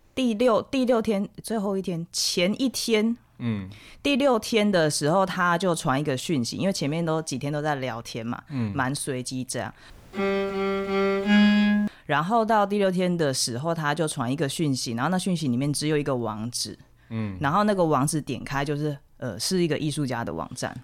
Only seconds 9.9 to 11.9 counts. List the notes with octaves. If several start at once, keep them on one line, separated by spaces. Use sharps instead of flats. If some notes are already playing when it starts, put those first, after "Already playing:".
G3
G3
G3
G#3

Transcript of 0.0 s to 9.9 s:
第六第六天最后一天前一天，嗯，第六天的时候他就传一个讯息，因为前面都几天都在聊天嘛，嗯，蛮随机这样。